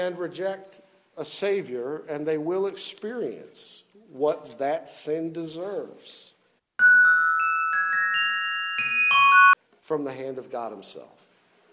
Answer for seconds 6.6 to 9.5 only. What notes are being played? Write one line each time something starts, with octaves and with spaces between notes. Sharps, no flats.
F#6
E6
E7
G#6
A#6
F7
D#7
C#6
F#6